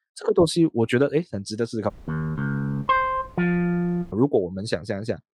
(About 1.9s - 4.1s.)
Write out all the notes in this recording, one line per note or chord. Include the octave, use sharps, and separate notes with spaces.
D#2
C#2
C5
F3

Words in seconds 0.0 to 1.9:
这个东西我觉得诶很值得思考。